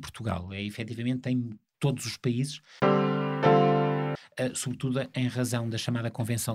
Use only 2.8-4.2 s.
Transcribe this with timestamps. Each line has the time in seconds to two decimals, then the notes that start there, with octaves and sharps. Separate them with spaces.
2.82 D3 G3 C4 G4
3.43 D3 G3 C4 F4 A4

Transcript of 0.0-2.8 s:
Portugal, é efetivamente tem todos os países,